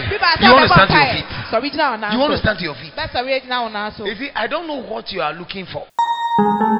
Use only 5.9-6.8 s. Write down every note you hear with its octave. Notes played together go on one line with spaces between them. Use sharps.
A#5
G#3
A3